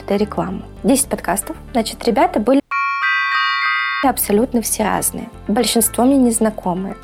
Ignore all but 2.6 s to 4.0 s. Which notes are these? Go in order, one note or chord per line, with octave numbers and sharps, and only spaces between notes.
C#6 F6 A#6 D7
D#6 G6 B6 D#7
D#6 G6 A#6
D#6 G6 C7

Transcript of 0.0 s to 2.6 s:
туда рекламу. 10 подкастов. Значит, ребята были